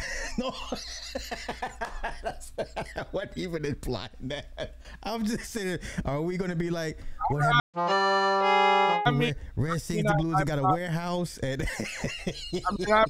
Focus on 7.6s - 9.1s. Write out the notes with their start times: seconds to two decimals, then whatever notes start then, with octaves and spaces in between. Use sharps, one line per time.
7.76 F3
7.88 G3 D5
8.42 G#4
8.88 F3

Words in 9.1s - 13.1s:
I mean, Red, Red Sings the Blues I, got a warehouse, and I mean, I